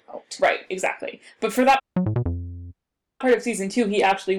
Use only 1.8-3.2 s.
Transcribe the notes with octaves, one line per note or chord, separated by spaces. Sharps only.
F#3
A2
B2
F2